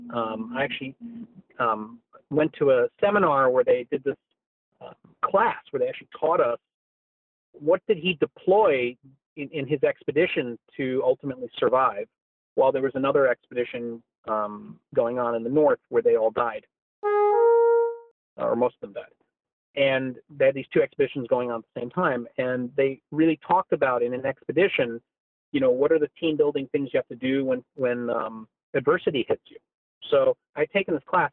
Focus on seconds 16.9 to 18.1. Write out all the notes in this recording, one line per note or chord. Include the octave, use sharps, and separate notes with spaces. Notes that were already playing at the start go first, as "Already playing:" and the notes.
G#4
A#4